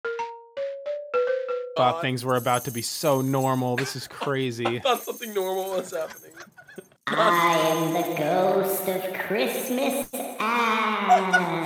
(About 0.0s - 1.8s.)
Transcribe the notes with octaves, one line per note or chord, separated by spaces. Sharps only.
A#4
A#5
C#5
D5
B4
C5
B4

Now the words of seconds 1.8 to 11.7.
thought things were about to be so normal. This is I crazy. thought something normal was happening. I am the ghost of Christmas ass. What the